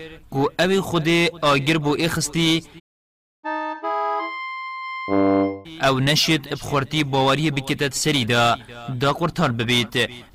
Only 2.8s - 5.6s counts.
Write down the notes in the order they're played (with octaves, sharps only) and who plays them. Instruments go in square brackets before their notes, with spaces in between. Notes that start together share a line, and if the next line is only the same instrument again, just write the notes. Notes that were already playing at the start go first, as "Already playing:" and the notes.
[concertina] D#4 A5
E4 G#4
C6
[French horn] G2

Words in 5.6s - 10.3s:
أو نشد بخورتی باوری بکتت سری دا دا قرطال ببید